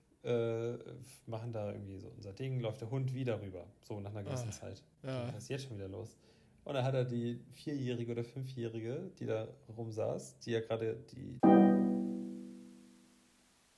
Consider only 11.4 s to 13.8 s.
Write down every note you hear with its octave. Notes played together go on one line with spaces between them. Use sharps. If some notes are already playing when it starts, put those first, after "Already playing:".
G3 B3 E4 D#5 G5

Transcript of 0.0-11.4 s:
äh, machen da irgendwie so unser Ding, läuft der Hund wieder rüber, so nach einer gewissen ah, Zeit. Ja. Was ist jetzt schon wieder los? Und dann hat er die Vierjährige oder Fünfjährige, die da rumsaß, die ja gerade, die,